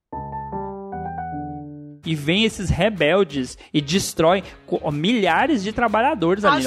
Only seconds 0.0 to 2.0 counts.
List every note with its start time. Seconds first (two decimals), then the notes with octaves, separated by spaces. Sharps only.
0.12 C#2 A5
0.32 A5
0.52 G3 A5
0.92 E2 F#5
1.05 G5
1.18 F#5
1.32 D3